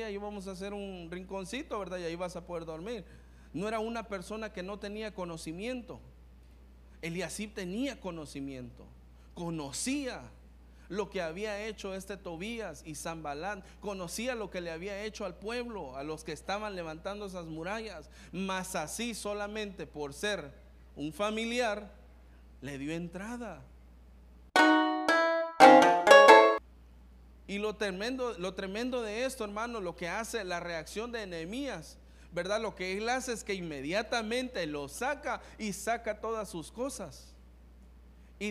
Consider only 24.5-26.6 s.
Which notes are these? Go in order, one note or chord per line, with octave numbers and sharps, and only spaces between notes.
D#4 F#4
E4
D#3 C4 C#4 F4
F3
G#3 C#5
E4 A4 C5 C#5